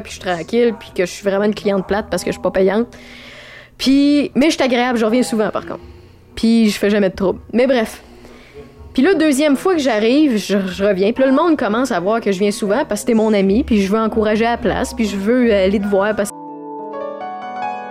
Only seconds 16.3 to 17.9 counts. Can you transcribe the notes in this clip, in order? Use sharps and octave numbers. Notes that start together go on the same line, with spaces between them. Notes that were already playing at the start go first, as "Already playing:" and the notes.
Already playing: E3 D4 E4
A4
G#3
C#5
D5
G#4
F#5
B3 F#5
F#5
G#5
B3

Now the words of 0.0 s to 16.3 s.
puis je suis tranquille, puis que je suis vraiment une cliente plate parce que je suis pas payante. Puis, mais je suis agréable, je reviens souvent par contre. Puis je fais jamais de trouble. Mais bref. Puis là, deuxième fois que j'arrive, je, reviens. Puis là, le monde commence à voir que je viens souvent parce que t'es mon ami, puis je veux encourager à la place, puis je veux aller te voir parce